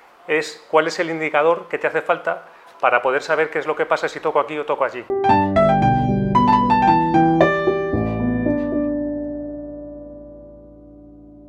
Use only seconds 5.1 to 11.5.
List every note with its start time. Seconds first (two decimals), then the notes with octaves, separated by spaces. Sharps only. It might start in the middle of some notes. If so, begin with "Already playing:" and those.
Already playing: G4
5.24 G5
5.29 G2 A5
5.55 G1 E5
5.69 G5
5.82 B1 G5
6.08 G3
6.35 B3 B5
6.48 A5
6.53 B5
6.61 B3
6.70 A5
6.82 G5
6.87 E3 A5
7.14 E3 G5
7.40 G4 D5
7.67 G4
7.93 A1
8.20 B3
8.46 D4
8.72 D4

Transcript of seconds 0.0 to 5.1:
es, cuál es el indicador que te hace falta para poder saber qué es lo que pasa si toco aquí o toco allí.